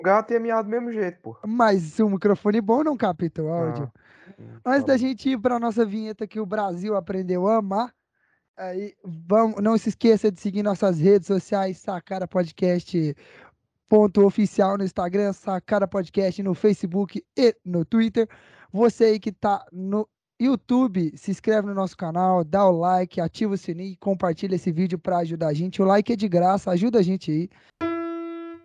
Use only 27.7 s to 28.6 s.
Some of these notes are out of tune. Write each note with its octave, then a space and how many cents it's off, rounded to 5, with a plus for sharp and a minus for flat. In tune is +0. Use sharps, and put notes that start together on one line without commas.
E4 +25